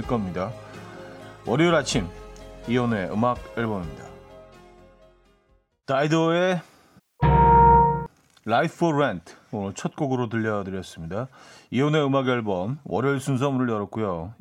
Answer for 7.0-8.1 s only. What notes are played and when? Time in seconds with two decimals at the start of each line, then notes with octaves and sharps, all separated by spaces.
7.22 C2 D3 F3 A#4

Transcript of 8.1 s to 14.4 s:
Life for Rent 오늘 첫 곡으로 들려드렸습니다. 이연의 음악 앨범 월요일 순서 문을 열었고요.